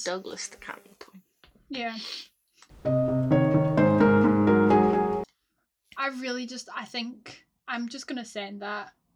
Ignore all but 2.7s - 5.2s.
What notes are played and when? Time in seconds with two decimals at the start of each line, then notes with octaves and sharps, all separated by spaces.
2.85 C3 D#5
3.08 C3
3.31 D#3 C#5
3.54 D#3
3.77 G#2 C5
4.00 G#2 A#4
4.24 G#2
4.47 F#3 A#4
4.70 F#3 G#4
4.93 F#3 G#4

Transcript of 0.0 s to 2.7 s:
Douglas the camel. Yeah.